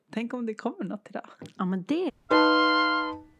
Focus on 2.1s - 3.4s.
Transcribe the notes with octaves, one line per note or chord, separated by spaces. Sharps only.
D#4 B4 F5 A5 C6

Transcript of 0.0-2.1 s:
tänk om det kommer något idag. Ja, men det